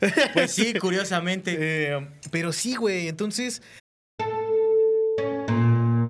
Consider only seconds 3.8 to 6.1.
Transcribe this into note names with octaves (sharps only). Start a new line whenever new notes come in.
A4
C#4
A#2